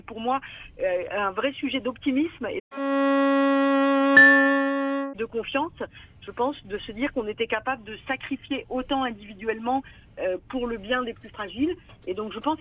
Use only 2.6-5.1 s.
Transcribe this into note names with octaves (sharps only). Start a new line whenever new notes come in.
C#4
A6